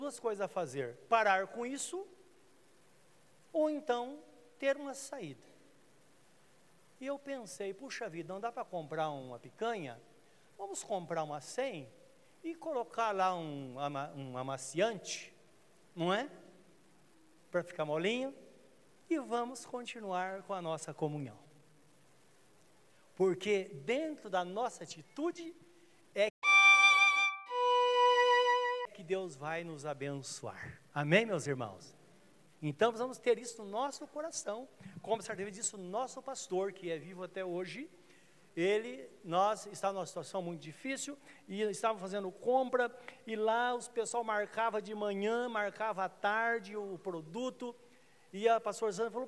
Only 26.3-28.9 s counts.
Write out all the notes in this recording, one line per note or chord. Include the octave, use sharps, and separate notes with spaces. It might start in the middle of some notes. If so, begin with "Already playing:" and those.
G5 D6
B4 B5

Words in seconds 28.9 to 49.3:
que Deus vai nos abençoar. Amém, meus irmãos? Então vamos ter isso no nosso coração, como certeza disse o nosso pastor, que é vivo até hoje, ele, nós estávamos numa situação muito difícil e estávamos fazendo compra e lá os pessoal marcava de manhã, marcava à tarde o produto e a pastor Zana falou,